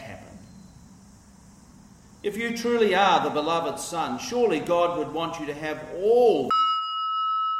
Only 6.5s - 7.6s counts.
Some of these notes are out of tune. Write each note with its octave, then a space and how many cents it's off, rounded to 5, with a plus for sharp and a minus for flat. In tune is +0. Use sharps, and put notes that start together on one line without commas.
E6 -30